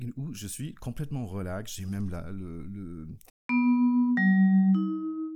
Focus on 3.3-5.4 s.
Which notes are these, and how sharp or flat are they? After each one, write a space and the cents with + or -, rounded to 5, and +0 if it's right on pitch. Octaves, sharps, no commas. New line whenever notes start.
B3 -10
G3 -45
D#4 +35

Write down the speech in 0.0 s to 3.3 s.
où je suis complètement relax. J'ai même la le, le,